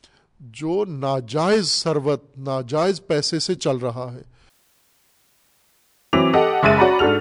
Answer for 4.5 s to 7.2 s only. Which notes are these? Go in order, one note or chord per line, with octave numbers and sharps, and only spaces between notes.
E3 F#3 C4 D6 D7 F7
G4 A4 D#5 F#5
F#1 G#3 E5 C6 A6 D#7
C#4 F#4 D5 F#5 A#5 B5
G#2 D4 F#4 A4 F6 F7